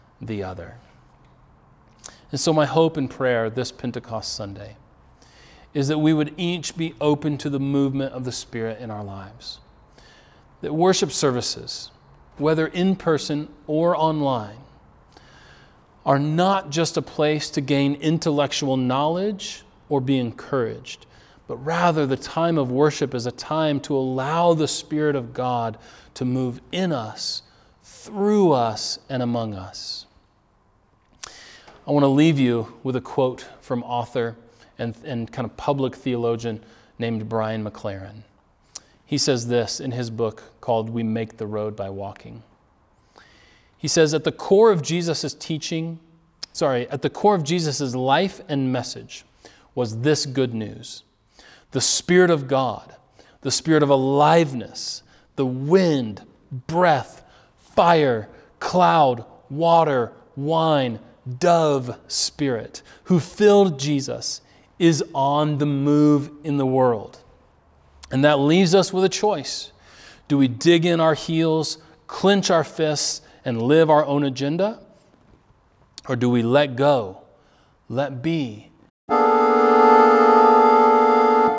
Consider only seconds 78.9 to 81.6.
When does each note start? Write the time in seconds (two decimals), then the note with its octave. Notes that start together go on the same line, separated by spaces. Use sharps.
79.10 A#3 B3 D4 G#4 A4 F5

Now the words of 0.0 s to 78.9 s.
the other. And so, my hope and prayer this Pentecost Sunday is that we would each be open to the movement of the Spirit in our lives. That worship services, whether in person or online, are not just a place to gain intellectual knowledge or be encouraged, but rather the time of worship is a time to allow the Spirit of God to move in us, through us, and among us. I want to leave you with a quote from author and, and kind of public theologian named Brian McLaren. He says this in his book called We Make the Road by Walking. He says, At the core of Jesus' teaching, sorry, at the core of Jesus' life and message was this good news the Spirit of God, the Spirit of aliveness, the wind, breath, fire, cloud, water, wine, dove spirit, who filled Jesus, is on the move in the world. And that leaves us with a choice. Do we dig in our heels, clench our fists, and live our own agenda? Or do we let go, let be,